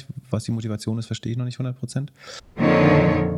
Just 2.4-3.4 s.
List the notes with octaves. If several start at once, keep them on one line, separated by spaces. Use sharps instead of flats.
F2 A#2 D3 D#3 F3 C#5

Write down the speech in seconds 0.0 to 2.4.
Ich, was die Motivation ist, verstehe ich noch nicht 100 Prozent.